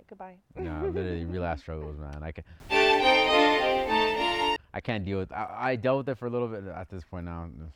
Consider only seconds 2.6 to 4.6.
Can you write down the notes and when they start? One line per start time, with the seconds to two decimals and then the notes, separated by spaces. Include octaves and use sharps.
2.71 A3 D4 G4 A5
3.00 C4 D#4 A4 G5
3.30 D4 F4 A4 D#5
3.59 C4 G4
3.88 A3 D#4 A4 A5
4.17 D4 F4 A4 A#5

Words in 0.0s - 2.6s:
Goodbye. no, literally real ass struggles, man. I can